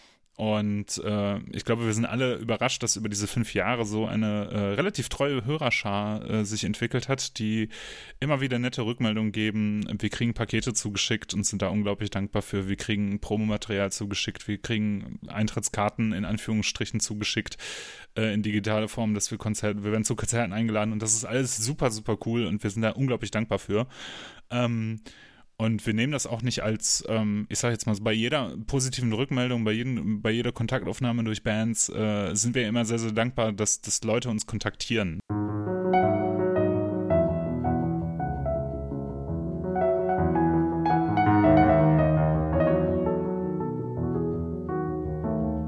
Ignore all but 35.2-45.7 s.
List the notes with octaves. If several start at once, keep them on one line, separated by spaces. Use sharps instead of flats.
G#2
G#2
F#3
F#3
F#5
G#2 E5
F#3
F#3
G#2 D#5
G#2
F#3
E2 E5
E2
B2
E2 F#5
E2
E2
C#2 F#5
C#2
E5
C#2
C#2
C#2
C#2
E2
F#3
F#3
F#5
F#3 E5
F#3
F#5
E2
E3 G#5
E3
E3
G#5
E3 F#5
G#2
F#5
G#2
D#2 E5
F#5
D#2
E5
D#3
D#2 D#5
D#2
D#2
E2 C#5
D#5
F#3 C#5
E2
F#3 A4
F#3
D#3
B2 A4
B2
E2
F#4
E2 G#4
E2
F#3
D#3 F#4
D#2
D#2
D#2 A3
D#2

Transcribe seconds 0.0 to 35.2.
Und äh, ich glaube, wir sind alle überrascht, dass über diese fünf Jahre so eine äh, relativ treue Hörerschar äh, sich entwickelt hat, die immer wieder nette Rückmeldungen geben. Wir kriegen Pakete zugeschickt und sind da unglaublich dankbar für. Wir kriegen Promomaterial zugeschickt, wir kriegen Eintrittskarten in Anführungsstrichen zugeschickt äh, in digitale Form, dass wir Konzerte, wir werden zu Konzerten eingeladen und das ist alles super, super cool und wir sind da unglaublich dankbar für. Ähm, und wir nehmen das auch nicht als, ähm, ich sage jetzt mal, bei jeder positiven Rückmeldung, bei, jedem, bei jeder Kontaktaufnahme durch Bands äh, sind wir immer sehr, sehr dankbar, dass, dass Leute uns kontaktieren.